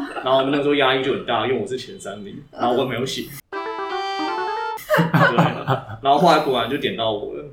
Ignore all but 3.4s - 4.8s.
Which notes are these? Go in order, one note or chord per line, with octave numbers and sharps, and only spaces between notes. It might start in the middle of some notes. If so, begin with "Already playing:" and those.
E4 G4
A4
G4
F#4 G4
D#4
F4 A4
F#4
G#4
A#4